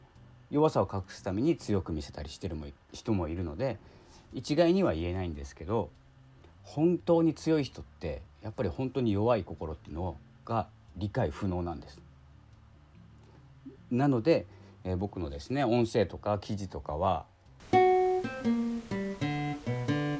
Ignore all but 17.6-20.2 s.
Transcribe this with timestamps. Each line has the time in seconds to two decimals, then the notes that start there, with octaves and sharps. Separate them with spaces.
17.73 F#4
18.24 C4
18.44 A#3
18.91 G3
19.21 D3
19.66 B2
19.88 D3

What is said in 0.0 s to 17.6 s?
弱さを隠すために強く見せたりしてるも人もいるので一概には言えないんですけど本当に強い人ってやっぱり本当に弱い心っていうのが理解不能なんです。なので、えー、僕のですね音声とか記事とかは